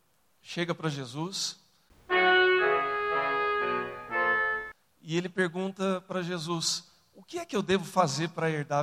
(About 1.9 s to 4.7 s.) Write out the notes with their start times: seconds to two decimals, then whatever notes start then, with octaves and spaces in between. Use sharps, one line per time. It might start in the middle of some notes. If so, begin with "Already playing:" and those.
2.10 A2 F#3 F#4
2.59 C#3 E3 G#4
3.10 C#3 E3
3.59 B2 F#3
4.10 A#2 F3 A4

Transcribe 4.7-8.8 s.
e ele pergunta para Jesus: o que é que eu devo fazer para herdar a